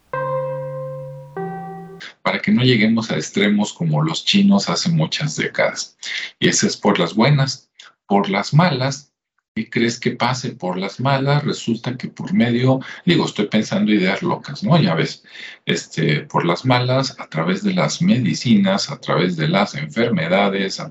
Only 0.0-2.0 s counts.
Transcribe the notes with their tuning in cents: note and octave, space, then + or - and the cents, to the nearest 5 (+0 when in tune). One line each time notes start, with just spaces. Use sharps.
D3 -45 C5 +0 B5 -45
F3 -40 G4 -25